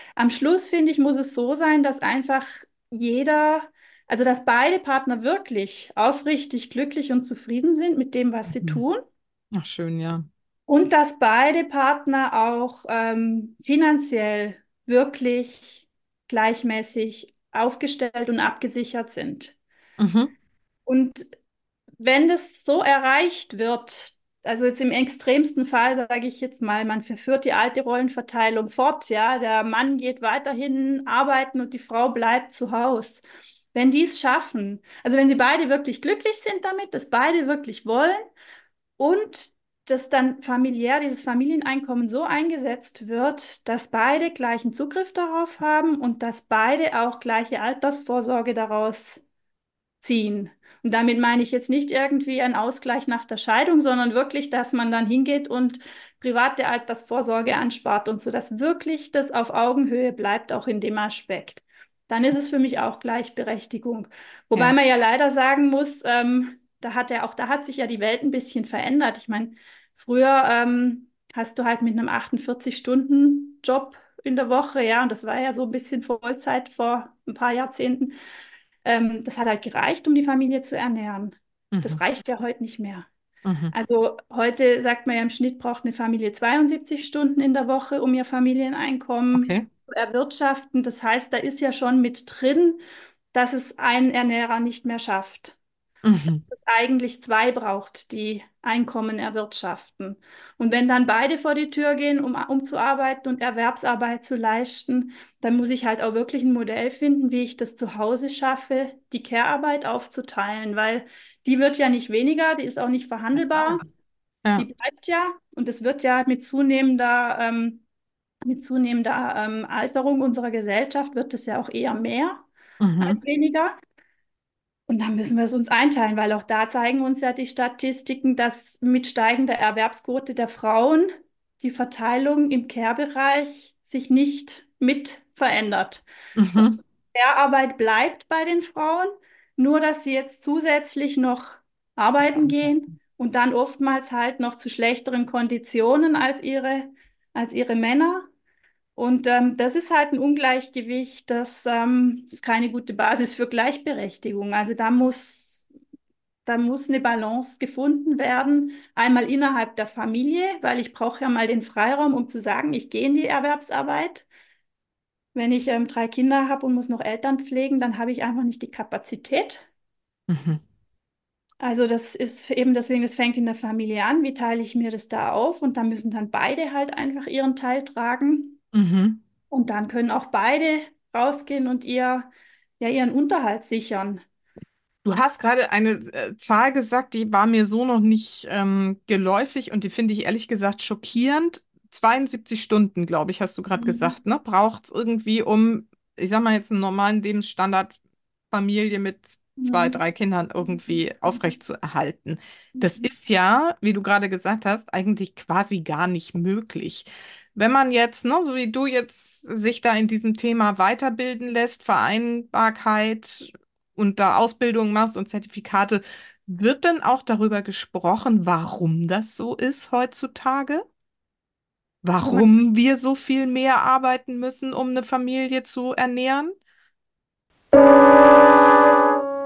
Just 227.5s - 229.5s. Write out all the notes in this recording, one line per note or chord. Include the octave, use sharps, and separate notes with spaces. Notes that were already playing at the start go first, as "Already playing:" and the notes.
C#4 D4 G#4 B4 C#5 D5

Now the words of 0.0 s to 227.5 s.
Am Schluss, finde ich, muss es so sein, dass einfach jeder, also dass beide Partner wirklich aufrichtig glücklich und zufrieden sind mit dem, was sie Mhm. tun. Ach, schön, ja. Und dass beide Partner auch ähm, finanziell wirklich gleichmäßig aufgestellt und abgesichert sind. Mhm. Und wenn das so erreicht wird, also jetzt im extremsten Fall sage ich jetzt mal, man verführt die alte Rollenverteilung fort, ja, der Mann geht weiterhin arbeiten und die Frau bleibt zu Hause. Wenn die es schaffen, also wenn sie beide wirklich glücklich sind damit, das beide wirklich wollen und dass dann familiär dieses Familieneinkommen so eingesetzt wird, dass beide gleichen Zugriff darauf haben und dass beide auch gleiche Altersvorsorge daraus ziehen. Und damit meine ich jetzt nicht irgendwie einen Ausgleich nach der Scheidung, sondern wirklich, dass man dann hingeht und private Altersvorsorge anspart und so, dass wirklich das auf Augenhöhe bleibt, auch in dem Aspekt. Dann ist es für mich auch Gleichberechtigung. Wobei Ja. man ja leider sagen muss, ähm, da hat ja auch, da hat sich ja die Welt ein bisschen verändert. Ich meine, früher ähm, hast du halt mit einem 48-Stunden-Job in der Woche, ja, und das war ja so ein bisschen Vollzeit vor ein paar Jahrzehnten. Ähm, das hat halt gereicht, um die Familie zu ernähren. Das Mhm. reicht ja heute nicht mehr. Mhm. Also heute sagt man ja im Schnitt braucht eine Familie 72 Stunden in der Woche, um ihr Familieneinkommen Okay. zu erwirtschaften. Das heißt, da ist ja schon mit drin, dass es ein Ernährer nicht mehr schafft. Mhm. Dass es eigentlich zwei braucht, die Einkommen erwirtschaften. Und wenn dann beide vor die Tür gehen, um, um zu arbeiten und Erwerbsarbeit zu leisten, dann muss ich halt auch wirklich ein Modell finden, wie ich das zu Hause schaffe, die Care-Arbeit aufzuteilen, weil die wird ja nicht weniger, die ist auch nicht verhandelbar. Ja. Die bleibt ja und es wird ja mit zunehmender, ähm, mit zunehmender ähm, Alterung unserer Gesellschaft wird es ja auch eher mehr Mhm. als weniger. Und dann müssen wir es uns einteilen, weil auch da zeigen uns ja die Statistiken, dass mit steigender Erwerbsquote der Frauen die Verteilung im Care-Bereich sich nicht mit verändert. Mhm. Care-Arbeit bleibt bei den Frauen, nur dass sie jetzt zusätzlich noch arbeiten gehen und dann oftmals halt noch zu schlechteren Konditionen als ihre, als ihre Männer. Und ähm, das ist halt ein Ungleichgewicht, das ähm, ist keine gute Basis für Gleichberechtigung. Also da muss, da muss eine Balance gefunden werden. Einmal innerhalb der Familie, weil ich brauche ja mal den Freiraum, um zu sagen, ich gehe in die Erwerbsarbeit. Wenn ich ähm, drei Kinder habe und muss noch Eltern pflegen, dann habe ich einfach nicht die Kapazität. Mhm. Also das ist eben deswegen, das fängt in der Familie an. Wie teile ich mir das da auf? Und da müssen dann beide halt einfach ihren Teil tragen. Mhm. Und dann können auch beide rausgehen und ihr, ja, ihren Unterhalt sichern. Du hast gerade eine äh, Zahl gesagt, die war mir so noch nicht ähm, geläufig und die finde ich ehrlich gesagt schockierend. 72 Stunden, glaube ich, hast du gerade Mhm. gesagt, ne? Braucht es irgendwie, um, ich sag mal jetzt einen normalen Lebensstandard Familie mit zwei, Mhm. drei Kindern irgendwie aufrecht zu erhalten. Das ist ja, wie du gerade gesagt hast, eigentlich quasi gar nicht möglich. Wenn man jetzt, ne, so wie du jetzt sich da in diesem Thema weiterbilden lässt, Vereinbarkeit und da Ausbildung machst und Zertifikate, wird dann auch darüber gesprochen, warum das so ist heutzutage? Warum wir so viel mehr arbeiten müssen, um eine Familie zu ernähren?